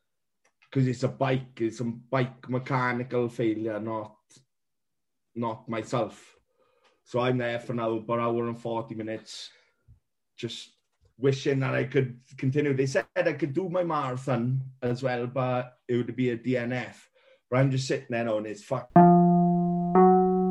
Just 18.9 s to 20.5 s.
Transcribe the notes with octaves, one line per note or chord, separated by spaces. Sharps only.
F3
F#3